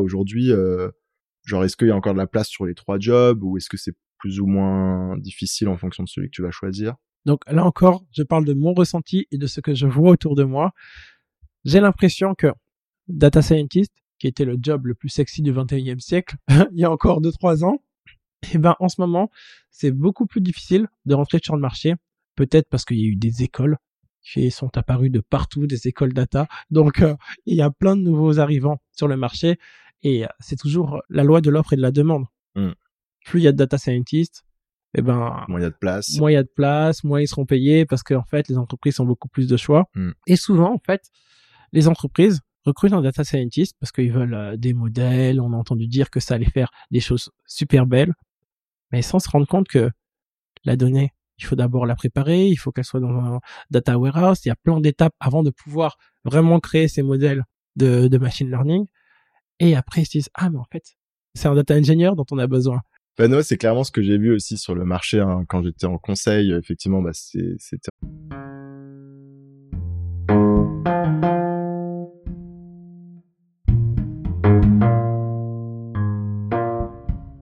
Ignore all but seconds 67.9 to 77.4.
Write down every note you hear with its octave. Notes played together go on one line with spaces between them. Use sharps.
D#3
C#3
F2
G#2
D#3
F3
D#3
F3
F3
A#2
D#3
F2
G#2
G#2
A#2
G#2
A#2
C#3
C#3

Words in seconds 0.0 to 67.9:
aujourd'hui, euh, genre, est-ce qu'il y a encore de la place sur les trois jobs, ou est-ce que c'est plus ou moins difficile en fonction de celui que tu vas choisir? Donc là encore, je parle de mon ressenti et de ce que je vois autour de moi. J'ai l'impression que data scientist, qui était le job le plus sexy du 21e siècle, il y a encore 2-3 ans, et eh ben en ce moment, c'est beaucoup plus difficile de rentrer sur le marché, peut-être parce qu'il y a eu des écoles qui sont apparues de partout, des écoles data. Donc euh, il y a plein de nouveaux arrivants sur le marché et euh, c'est toujours la loi de l'offre et de la demande. Mm. Plus il y a de data scientists, eh ben moins il y a de place. Moins il y a de place, moins ils seront payés parce qu'en fait les entreprises ont beaucoup plus de choix. Mm. Et souvent en fait, les entreprises recrutent un data scientist parce qu'ils veulent euh, des modèles, on a entendu dire que ça allait faire des choses super belles, mais sans se rendre compte que la donnée, il faut d'abord la préparer, il faut qu'elle soit dans un data warehouse, il y a plein d'étapes avant de pouvoir vraiment créer ces modèles de, de machine learning. Et après, ils se disent, ah, mais en fait, c'est un data engineer dont on a besoin. Ben c'est clairement ce que j'ai vu aussi sur le marché hein. quand j'étais en conseil. Effectivement, bah, c'était